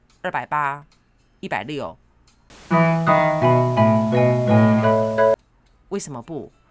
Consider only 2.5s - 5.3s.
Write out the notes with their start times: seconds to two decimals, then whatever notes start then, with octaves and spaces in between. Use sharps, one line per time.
2.71 E3 E5 B5 D#6 F#6
3.07 D#3 E5 B5 D#6 F#6
3.41 B2 E5 G#5 B5
3.77 A2 E5 G#5 B5
4.12 B2 B4 D#5 G#5
4.47 A2 B4 D#5 G#5
4.83 A4 C#5 E5 B5 F#6
5.18 A4 C#5 E5 B5 F#6